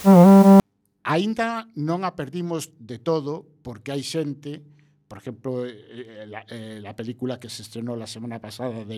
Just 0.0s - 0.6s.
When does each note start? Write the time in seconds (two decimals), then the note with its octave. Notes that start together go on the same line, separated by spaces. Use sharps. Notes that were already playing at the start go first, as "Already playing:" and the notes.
0.06 G3
0.16 F3
0.25 G3
0.43 G3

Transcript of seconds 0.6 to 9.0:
Ainda non a perdimos de todo porque hai xente Por ejemplo, eh, eh, la, eh, la, película que se estrenó la semana pasada de